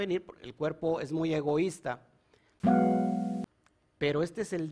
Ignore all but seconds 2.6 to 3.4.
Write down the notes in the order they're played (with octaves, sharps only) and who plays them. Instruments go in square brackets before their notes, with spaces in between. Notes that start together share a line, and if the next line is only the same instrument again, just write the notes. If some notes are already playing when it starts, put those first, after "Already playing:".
[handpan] F#3 G#3 B3 F5 F#5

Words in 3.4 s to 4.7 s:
pero este es el